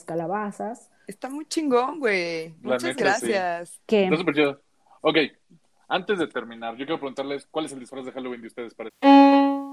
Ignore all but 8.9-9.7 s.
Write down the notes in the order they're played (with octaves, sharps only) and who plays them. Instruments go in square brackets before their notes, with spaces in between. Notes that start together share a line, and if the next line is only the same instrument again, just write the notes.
[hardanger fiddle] C#4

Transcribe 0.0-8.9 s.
calabazas. Está muy chingón, güey. Muchas neta, sí. gracias. Que Está súper chido. Ok, antes de terminar, yo quiero preguntarles cuál es el disfraz de Halloween de ustedes para